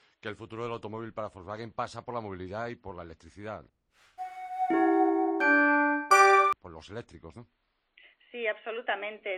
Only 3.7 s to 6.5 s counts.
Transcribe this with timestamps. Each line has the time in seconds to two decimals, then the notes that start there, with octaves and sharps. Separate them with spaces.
4.19 F#5
4.70 E4 G4
5.40 D4 G6 D7
6.11 G4 D5 D6 F#6